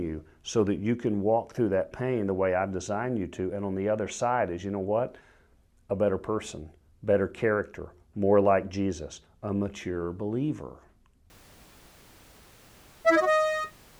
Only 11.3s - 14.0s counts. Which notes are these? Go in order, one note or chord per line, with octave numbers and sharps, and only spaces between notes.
E5
E4
D#5
F#4
D#5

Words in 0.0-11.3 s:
you so that you can walk through that pain the way I've designed you to. And on the other side is, you know what? a better person, better character, more like Jesus, a mature believer.